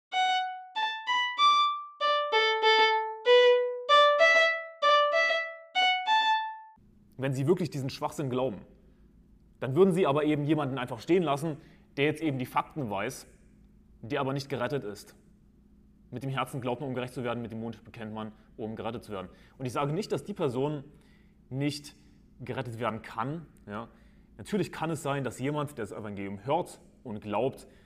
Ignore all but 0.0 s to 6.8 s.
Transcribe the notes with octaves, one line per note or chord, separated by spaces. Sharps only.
F#5
A5
B5
D6
D5
A4
A4
B4
D5
E5
D5
E5
F#5
A5